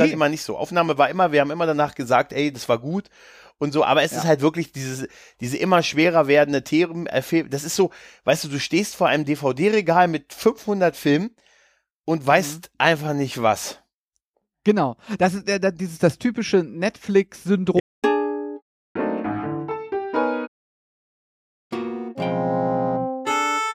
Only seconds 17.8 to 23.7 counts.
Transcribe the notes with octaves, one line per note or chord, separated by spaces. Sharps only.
D4 G#4
F#3 A3 A#3 C4 D4 D#4
A1 G#2
D3 E3
A4 A5
G4
B3 D#4 A#4 B4 C#5 G#5
A#3 B3 F4 F#4
B1 C#3 F3 G#3 C4 G5
D4 G#4 A4 G#5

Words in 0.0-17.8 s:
dann immer nicht so. Aufnahme war immer, wir haben immer danach gesagt, ey, das war gut und so, aber es ja. ist halt wirklich dieses, diese immer schwerer werdende Themen, das ist so, weißt du, du stehst vor einem DVD-Regal mit 500 Filmen und weißt mhm. einfach nicht was. Genau, das ist der, dieses das typische Netflix-Syndrom.